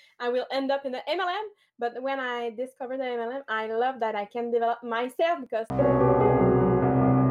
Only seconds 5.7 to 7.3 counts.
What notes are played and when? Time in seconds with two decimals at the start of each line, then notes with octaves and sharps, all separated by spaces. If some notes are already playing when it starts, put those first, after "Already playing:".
Already playing: C2
5.79 B2 C#4
6.00 B2 G4
6.20 C2 G#4
6.40 F#3
6.61 F#3
6.82 C2
7.01 C2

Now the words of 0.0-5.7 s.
I will end up in the MLM. But when I discovered the MLM, I love that I can develop myself because